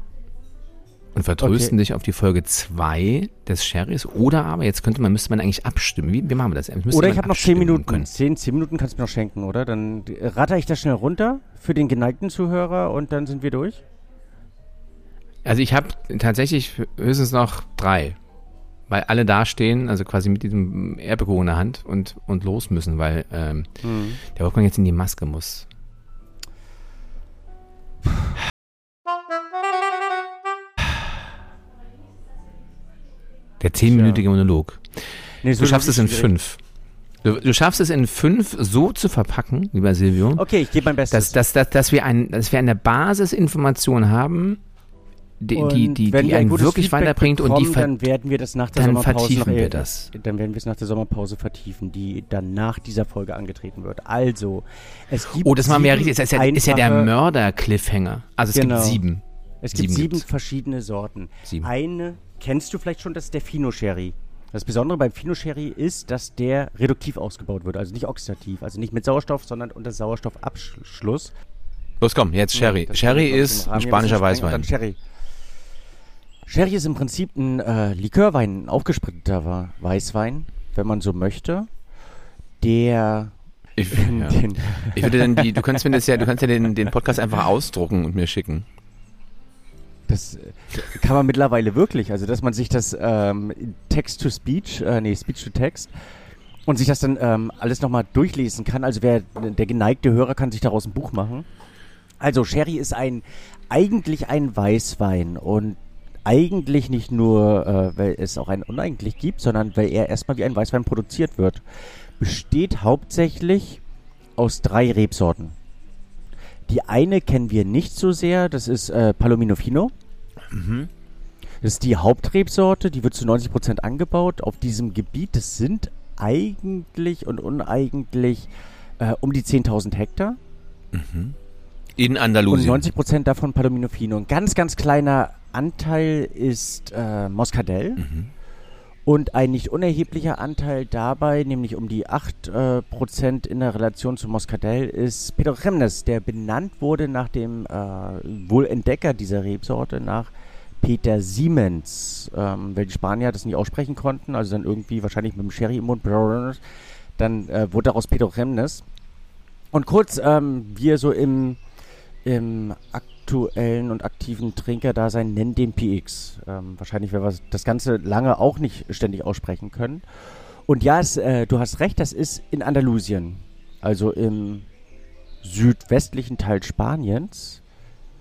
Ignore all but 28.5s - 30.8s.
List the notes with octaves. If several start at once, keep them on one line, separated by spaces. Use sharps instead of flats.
F4
E4
F#4
G4
F#4
G4
F#4
G4
F#4
G4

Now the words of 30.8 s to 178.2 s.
Der zehnminütige Monolog. Nee, so du schaffst es in fünf. Du, du, schaffst es in fünf so zu verpacken, lieber Silvio. Okay, ich gebe mein Bestes. Dass, dass, dass, dass, wir ein, dass wir eine Basisinformation haben, die, die, die, die einen wirklich Feedback weiterbringt bekommen, und die dann werden wir das nach der dann Sommerpause vertiefen wir das. Dann werden wir es nach der Sommerpause vertiefen, die dann nach dieser Folge angetreten wird. Also, es gibt Oh, das machen wir ja richtig. Das ist ja, ist ja der Mörder-Cliffhanger. Also es genau. gibt sieben. Es gibt sieben, sieben verschiedene Sorten. Sieben. Eine kennst du vielleicht schon, das ist der Fino Sherry. Das Besondere beim Fino Sherry ist, dass der reduktiv ausgebaut wird, also nicht oxidativ, also nicht mit Sauerstoff, sondern unter Sauerstoffabschluss. Los komm, jetzt Sherry. Ja, Sherry ist ein spanischer Weißwein. Sherry. Sherry ist im Prinzip ein äh, Likörwein, ein aufgespritteter Weißwein, wenn man so möchte. Der ich, ja. ich würde dann die, du kannst mir das ja, du kannst ja den, den Podcast einfach ausdrucken und mir schicken. Das äh, kann man mittlerweile wirklich. Also, dass man sich das ähm, Text-to-Speech, äh, nee, Speech-to-Text und sich das dann ähm, alles nochmal durchlesen kann. Also, wer der geneigte Hörer kann sich daraus ein Buch machen. Also, Sherry ist ein eigentlich ein Weißwein und eigentlich nicht nur, äh, weil es auch einen uneigentlich gibt, sondern weil er erstmal wie ein Weißwein produziert wird. Besteht hauptsächlich aus drei Rebsorten. Die eine kennen wir nicht so sehr, das ist äh, Palomino Fino. Mhm. Das ist die Hauptrebsorte, die wird zu 90% angebaut auf diesem Gebiet. Das sind eigentlich und uneigentlich äh, um die 10.000 Hektar. In Und Andalusien. 90% davon Palomino Fino. Ein ganz, ganz kleiner Anteil ist äh, Moscadell. Mhm. Und ein nicht unerheblicher Anteil dabei, nämlich um die 8% äh, Prozent in der Relation zu Moscadell, ist Pedro Jiménez, der benannt wurde nach dem äh, wohl Entdecker dieser Rebsorte, nach Peter Siemens, ähm, weil die Spanier das nicht aussprechen konnten, also dann irgendwie wahrscheinlich mit dem Sherry im Mund, dann äh, wurde daraus Pedro Jiménez. Und kurz, ähm, wir so im, im aktuellen und aktiven Trinkerdasein nennen den PX. Ähm, wahrscheinlich, weil wir das Ganze lange auch nicht ständig aussprechen können. Und ja, es, äh, du hast recht, das ist in Andalusien, also im südwestlichen Teil Spaniens,